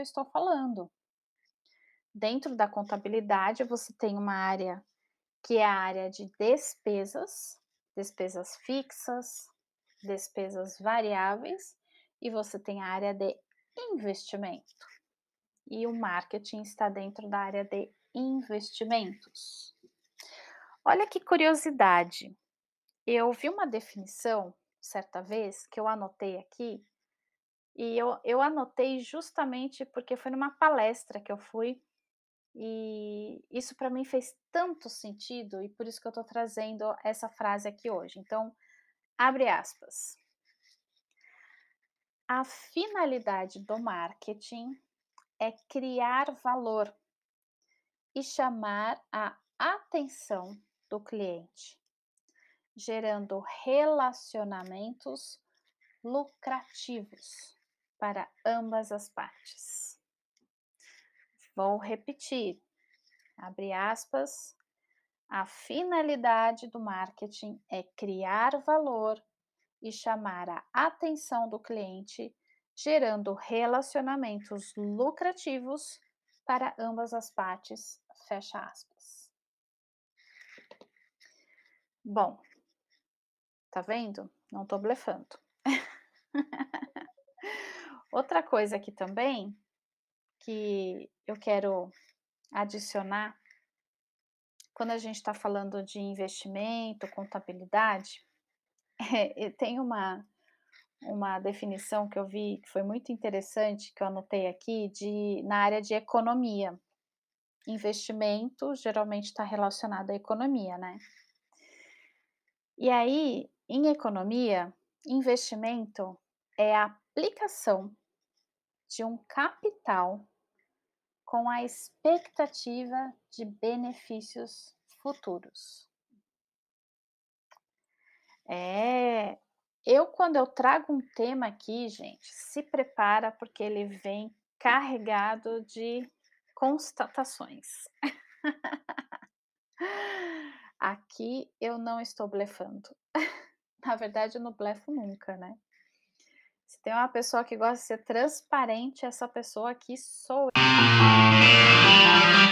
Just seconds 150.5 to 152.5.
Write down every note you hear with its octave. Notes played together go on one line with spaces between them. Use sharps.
C3
A#2
A2
A2
A#2
E3
F3
G3
F3
G3
F3
G3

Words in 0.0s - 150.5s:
estou falando. Dentro da contabilidade, você tem uma área que é a área de despesas, despesas fixas, despesas variáveis, e você tem a área de investimento. E o marketing está dentro da área de investimentos. Olha que curiosidade. Eu vi uma definição certa vez que eu anotei aqui, e eu, eu anotei justamente porque foi numa palestra que eu fui, e isso para mim fez tanto sentido, e por isso que eu estou trazendo essa frase aqui hoje. Então, abre aspas. A finalidade do marketing é criar valor e chamar a atenção do cliente gerando relacionamentos lucrativos para ambas as partes. Vou repetir. Abre aspas. A finalidade do marketing é criar valor e chamar a atenção do cliente, gerando relacionamentos lucrativos para ambas as partes. Fecha aspas. Bom, Tá vendo? Não tô blefando. Outra coisa aqui também que eu quero adicionar quando a gente está falando de investimento, contabilidade, é, tem uma, uma definição que eu vi que foi muito interessante, que eu anotei aqui, de, na área de economia. Investimento geralmente está relacionado à economia, né? E aí, em economia, investimento é a aplicação de um capital com a expectativa de benefícios futuros. É, eu quando eu trago um tema aqui, gente, se prepara porque ele vem carregado de constatações. Aqui eu não estou blefando. Na verdade, eu não blefo nunca, né? Se tem uma pessoa que gosta de ser transparente, essa pessoa aqui sou